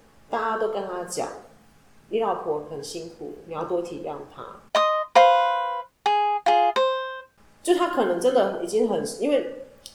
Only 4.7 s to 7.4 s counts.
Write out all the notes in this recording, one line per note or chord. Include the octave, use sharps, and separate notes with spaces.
D#5 C6 D#6
B4 C5 F5
G#4
F4 G#4
C5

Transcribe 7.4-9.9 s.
就他可能真的已经很，因为